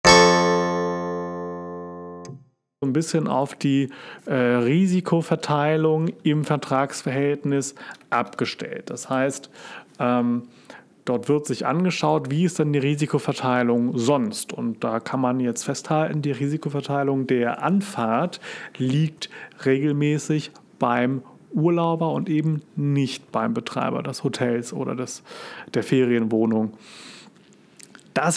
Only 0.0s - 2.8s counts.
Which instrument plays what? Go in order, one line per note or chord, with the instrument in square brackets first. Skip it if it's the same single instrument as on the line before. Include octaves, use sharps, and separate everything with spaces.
[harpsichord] F2 A4 C#6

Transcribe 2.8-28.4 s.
ein bisschen auf die äh, Risikoverteilung im Vertragsverhältnis abgestellt. Das heißt, ähm, Dort wird sich angeschaut, wie ist denn die Risikoverteilung sonst. Und da kann man jetzt festhalten, die Risikoverteilung der Anfahrt liegt regelmäßig beim Urlauber und eben nicht beim Betreiber des Hotels oder des, der Ferienwohnung. Das